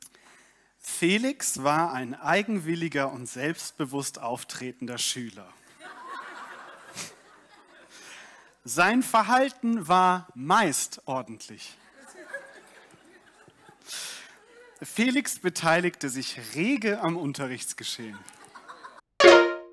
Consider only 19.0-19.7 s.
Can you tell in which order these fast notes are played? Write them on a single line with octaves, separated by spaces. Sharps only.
C#5 F4 D#5 A#4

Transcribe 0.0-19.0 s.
Felix war ein eigenwilliger und selbstbewusst auftretender Schüler. Sein Verhalten war meist ordentlich. Felix beteiligte sich rege am Unterrichtsgeschehen.